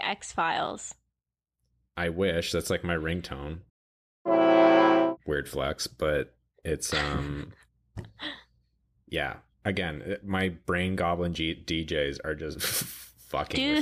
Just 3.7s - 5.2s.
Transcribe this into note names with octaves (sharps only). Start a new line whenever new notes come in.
A2 C3 F#3 E4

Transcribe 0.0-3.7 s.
X Files? I wish that's like my ringtone.